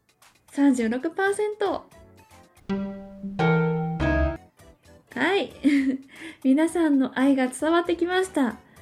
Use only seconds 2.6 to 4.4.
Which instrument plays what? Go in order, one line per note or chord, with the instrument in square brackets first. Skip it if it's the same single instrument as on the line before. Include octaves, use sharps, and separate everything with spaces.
[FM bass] G3
[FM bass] E3 [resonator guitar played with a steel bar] A4 A#4 G5
[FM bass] C#2 [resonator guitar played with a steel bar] D#3 D#4 E4